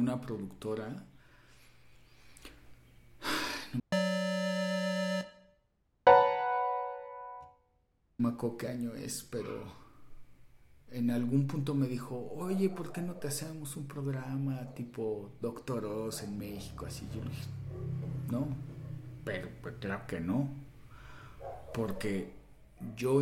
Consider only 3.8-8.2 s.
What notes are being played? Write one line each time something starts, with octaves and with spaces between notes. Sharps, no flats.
F#3 D5
B4 C#5 F#5 A5 A#5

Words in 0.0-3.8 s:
una productora, no